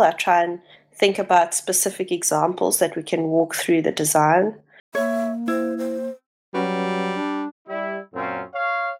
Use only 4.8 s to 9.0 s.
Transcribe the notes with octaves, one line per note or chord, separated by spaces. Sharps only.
A#3 C#5 E5
E4 C5
C5
F#3 G3 C#4 F#4 B4
D4
G3 E4
F#2 A#2 C4 C#4 F4
C#5 F5